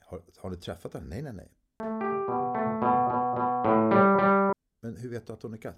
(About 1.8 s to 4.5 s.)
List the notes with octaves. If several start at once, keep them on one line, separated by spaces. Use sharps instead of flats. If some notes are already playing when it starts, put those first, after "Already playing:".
Already playing: A3
G4
B2
A3
B2
B2
B2
A2
G3
G3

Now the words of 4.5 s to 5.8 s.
Men hur vet du att hon är kass?